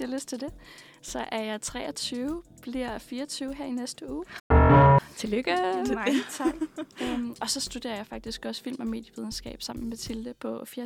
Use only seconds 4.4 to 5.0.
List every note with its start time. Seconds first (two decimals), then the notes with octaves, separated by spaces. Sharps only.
4.50 E1
4.70 C#3